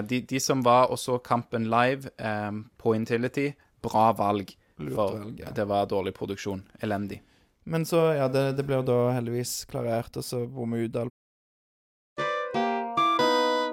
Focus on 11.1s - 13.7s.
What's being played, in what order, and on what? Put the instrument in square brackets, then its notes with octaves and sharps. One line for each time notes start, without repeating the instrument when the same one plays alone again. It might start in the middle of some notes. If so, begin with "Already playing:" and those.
[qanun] B4 C5 B5 [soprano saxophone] D5
[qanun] A#3 [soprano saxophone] G4
[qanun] E4 F5 [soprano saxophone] D6
[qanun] B3 D#4 D#5 [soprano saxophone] B4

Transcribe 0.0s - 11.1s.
de, de som var og så kampen live eh, på Intility, bra valg. Lurt For valg, ja. det var dårlig produksjon. Elendig. Men så, ja, det, det blir da heldigvis klarert, og så bor vi Udal